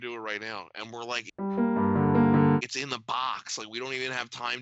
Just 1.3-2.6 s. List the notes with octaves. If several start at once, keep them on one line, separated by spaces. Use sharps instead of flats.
G3
A#3
G2
D3
A#3
D3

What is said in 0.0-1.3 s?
do it right now. And we're like,